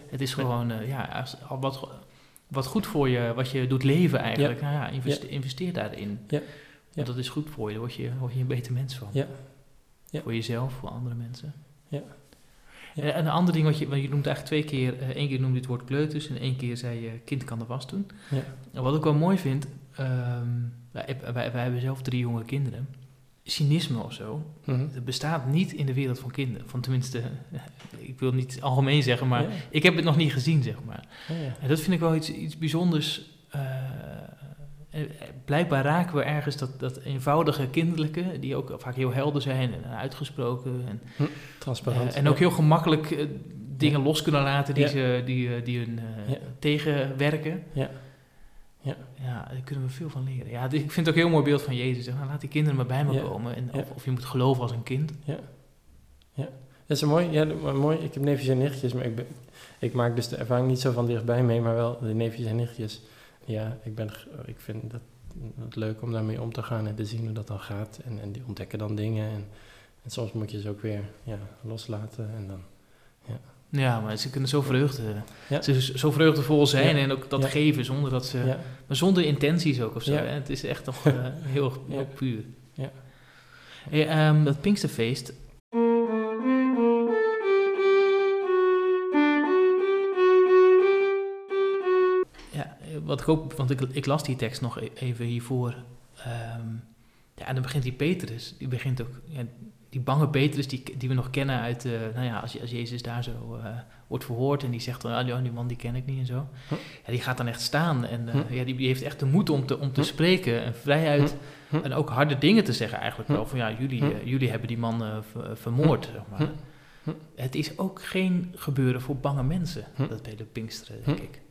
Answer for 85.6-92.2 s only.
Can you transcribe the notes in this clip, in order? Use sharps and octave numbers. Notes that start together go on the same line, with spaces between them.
A#3
A3
C4
A#3
A4
G4
G4
F#4
D4
F#4
G4
F#4
F#4
G4
G4
F#4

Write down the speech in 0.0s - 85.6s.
Het is gewoon, eh, ja, als, al wat, wat goed voor je, wat je doet leven eigenlijk, nou ja, investe- investeer daarin. Ja. Want dat is goed voor je, daar word je, word je een beter mens van. Ja. Ja. Voor jezelf, voor andere mensen. Ja. Ja. En een ander ding wat je, want je noemt eigenlijk twee keer, eh, één keer noemde je het woord kleuters en één keer zei je kind kan de was doen. Ja. En wat ik wel mooi vind, ehm, wij, wij, wij hebben zelf drie jonge kinderen. Cynisme of zo, Mhm. het bestaat niet in de wereld van kinderen. Van tenminste, ik wil niet algemeen zeggen, maar Ja. ik heb het nog niet gezien, zeg maar. Ja. En dat vind ik wel iets, iets bijzonders. eh, eh, blijkbaar raken we ergens dat, dat eenvoudige kinderlijke, die ook vaak heel helder zijn en uitgesproken. En, Transparant. eh, en ook heel gemakkelijk eh, dingen los kunnen laten die, Ja. ze, die, eh, die hun eh, Ja. tegenwerken. Ja. Ja. ja, daar kunnen we veel van leren. Ja, dus ik vind het ook een heel mooi beeld van Jezus. Nou, laat die kinderen maar bij me Ja. komen. En Ja. of, of je moet geloven als een kind. Dat is mooi, ja, mooi. Ik heb neefjes en nichtjes, maar ik, ben, ik maak dus de ervaring niet zo van dichtbij mee, maar wel de neefjes en nichtjes. Ja, ik, ben, ik vind dat, het leuk om daarmee om te gaan en te zien hoe dat dan gaat. En, en die ontdekken dan dingen en, en soms moet je ze ook weer ja, loslaten en dan... Ja, maar ze kunnen zo, vreugde, Ja. ze zo vreugdevol zijn Ja. en ook dat Ja. geven zonder dat ze... Ja, Maar zonder intenties ook of zo. Ja. Hè? Het is echt toch eh, heel, heel Ja. puur. Ja. Hey, ehm, dat Pinksterfeest,